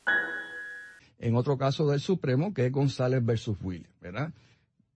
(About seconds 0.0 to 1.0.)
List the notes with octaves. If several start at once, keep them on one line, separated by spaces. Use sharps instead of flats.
F#6 G#6 A#6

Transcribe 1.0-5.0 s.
en otro caso del Supremo que es González versus Williams, ¿verdad?